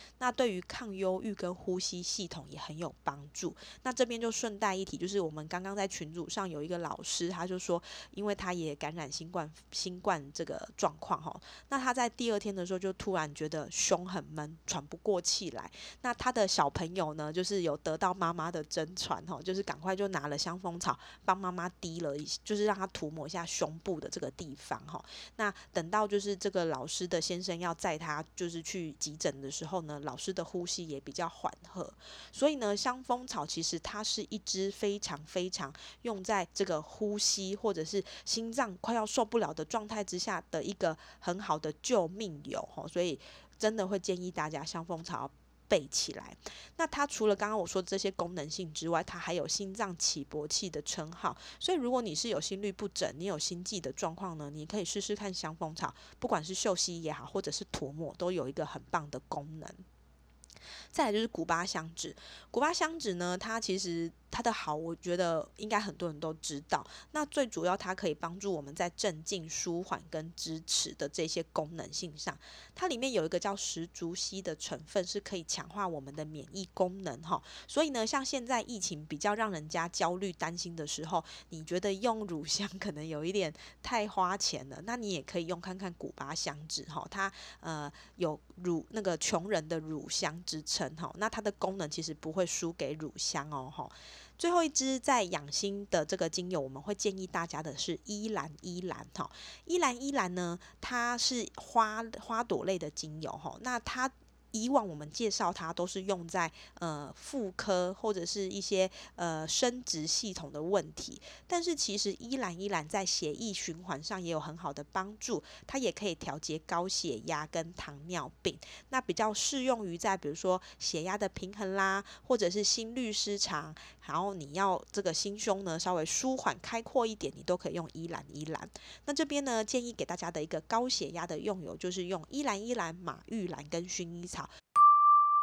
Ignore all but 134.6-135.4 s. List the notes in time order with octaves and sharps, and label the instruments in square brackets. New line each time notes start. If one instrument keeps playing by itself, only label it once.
[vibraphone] D6